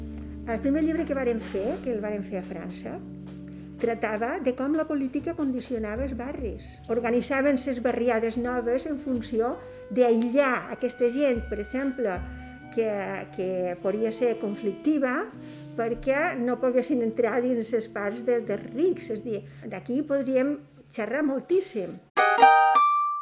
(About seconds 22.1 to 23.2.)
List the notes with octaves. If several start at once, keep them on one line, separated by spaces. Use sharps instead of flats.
G4 G#4 D#5 F#5
A#4 D#5 G5
D6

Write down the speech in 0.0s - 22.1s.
el primer llibre que varen fer, que el varen fer a França, tractava de com la política condicionava els barris. Organitzaven les barriades noves en funció d'aïllar aquesta gent, per exemple, que, que podria ser conflictiva, perquè no poguessin entrar dins les parts de, dels rics. És dir, d'aquí podríem xerrar moltíssim.